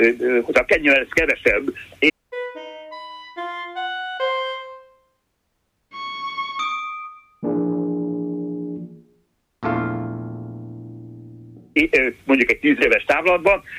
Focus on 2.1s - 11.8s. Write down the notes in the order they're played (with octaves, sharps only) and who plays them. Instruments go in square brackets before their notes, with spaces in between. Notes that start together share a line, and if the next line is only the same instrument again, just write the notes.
[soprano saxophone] B4
D#4
B5
F4
F#5
C5
[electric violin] C#6
[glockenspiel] D#6 D7
[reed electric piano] E3 F3 A#3 D4 F4 G#4
[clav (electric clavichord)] A#1 E2 A3 F4 F5